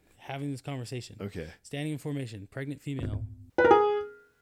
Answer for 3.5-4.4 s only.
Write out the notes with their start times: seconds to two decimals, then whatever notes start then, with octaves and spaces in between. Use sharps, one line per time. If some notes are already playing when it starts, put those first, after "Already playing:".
3.58 B4
3.65 A#4
3.71 G#4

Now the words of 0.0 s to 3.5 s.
having this conversation. okay. standing in formation, pregnant female,